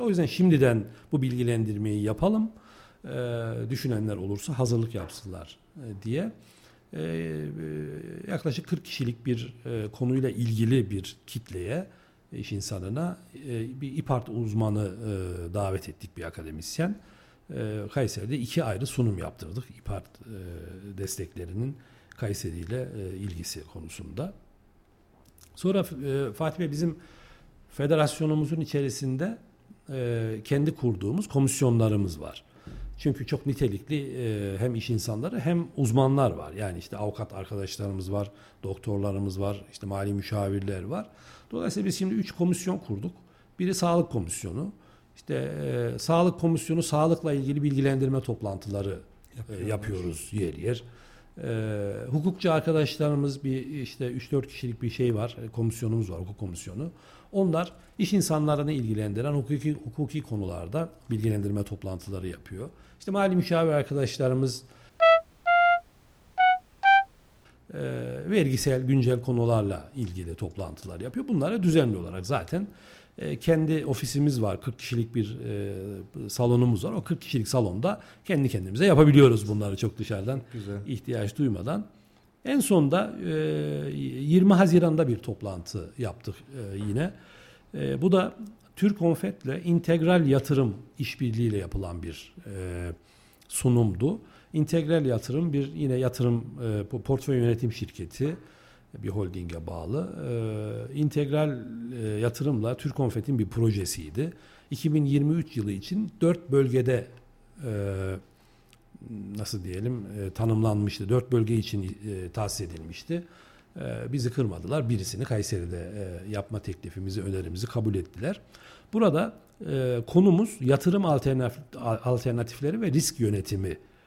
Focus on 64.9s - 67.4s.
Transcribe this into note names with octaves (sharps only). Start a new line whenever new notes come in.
E5
F5
F#5
G5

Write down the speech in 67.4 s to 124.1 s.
e, vergisel güncel konularla ilgili toplantılar yapıyor. Bunları düzenli olarak zaten e, kendi ofisimiz var. 40 kişilik bir e, salonumuz var. O 40 kişilik salonda kendi kendimize yapabiliyoruz bunları çok dışarıdan Güzel. ihtiyaç duymadan. En sonda e, 20 Haziran'da bir toplantı yaptık e, yine. E, bu da Türk Konfet'le integral yatırım işbirliğiyle yapılan bir e, sunumdu. İntegral yatırım bir yine yatırım e, portföy yönetim şirketi bir holdinge bağlı. E, integral e, yatırımla Türk Konfet'in bir projesiydi. 2023 yılı için dört bölgede e, nasıl diyelim e, tanımlanmıştı. Dört bölge için e, tahsis edilmişti. E, bizi kırmadılar. Birisini Kayseri'de e, yapma teklifimizi, önerimizi kabul ettiler. Burada e, konumuz yatırım alternatif, alternatifleri ve risk yönetimi